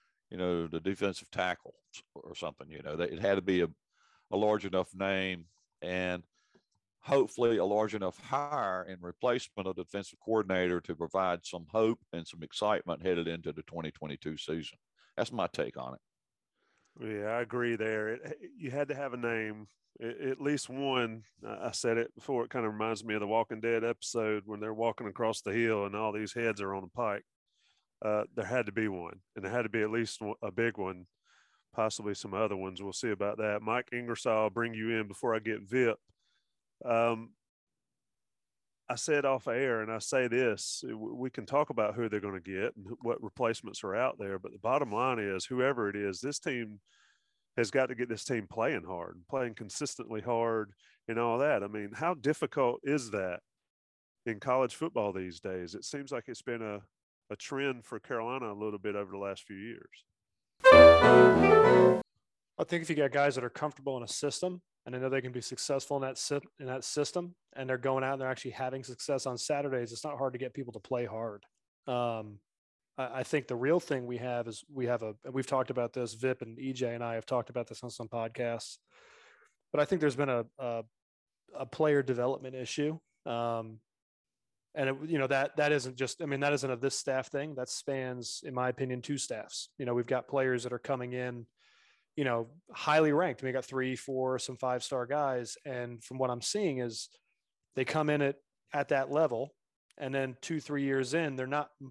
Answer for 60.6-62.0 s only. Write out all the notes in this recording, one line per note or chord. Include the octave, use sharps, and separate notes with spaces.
C5
E2 D5
B2 F#3 A3 B4
E2
G4
A4
B2 F#3 A3 B4
C5